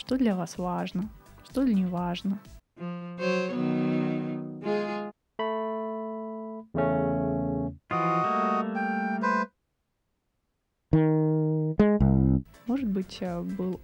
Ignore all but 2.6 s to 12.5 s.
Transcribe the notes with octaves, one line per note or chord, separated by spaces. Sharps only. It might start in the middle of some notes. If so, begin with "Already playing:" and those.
F3
F#3 C5 C#5
D#3 F#3 B3
G#3 F4 G#4
A3 B5
E2 C#3 A3 C#4
E3 F3 F4 F#4 D#5
G3 A3 A#3
G5
B4 C5
D#3
G#3
C2